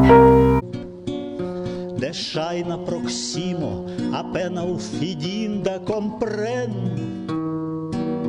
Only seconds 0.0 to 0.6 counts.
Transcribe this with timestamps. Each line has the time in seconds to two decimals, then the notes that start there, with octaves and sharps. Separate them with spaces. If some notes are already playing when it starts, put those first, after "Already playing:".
Already playing: C2
0.09 A#4